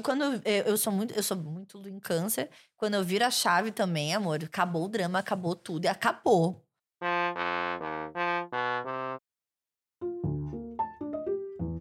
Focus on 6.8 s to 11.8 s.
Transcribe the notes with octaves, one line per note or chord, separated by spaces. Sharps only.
F3
F2
D#2
F3
B2
C3
F4
D2
A#3
A5
D4
D#5
G4
E2